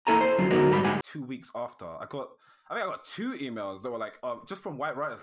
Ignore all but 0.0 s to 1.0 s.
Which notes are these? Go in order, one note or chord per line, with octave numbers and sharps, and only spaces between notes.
A#3 E4 A4 G#5 A#5
C5
F#2 D3 F#3 F4
D3 G#3 B3 D#4 F#4 A#4
G#2 G3 A#5 B5
G#3 G4 F#5 G#5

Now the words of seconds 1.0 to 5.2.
two weeks after I got. I think I got two emails that were like, um, just from white writers,